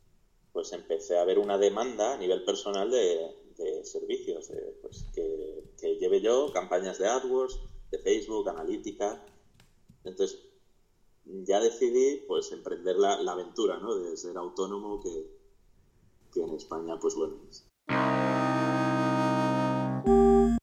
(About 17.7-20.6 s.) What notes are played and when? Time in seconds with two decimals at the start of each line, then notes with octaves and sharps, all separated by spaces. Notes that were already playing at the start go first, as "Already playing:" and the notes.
17.90 C2 D#4
20.06 G#1 A#3 G4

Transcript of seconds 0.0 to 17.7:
pues empecé a ver una demanda a nivel personal de, de servicios, pues, que, lleve yo campañas de AdWords, de Facebook, analítica. Entonces, ya decidí pues emprender la, aventura, ¿no? De ser autónomo que, en España, pues bueno.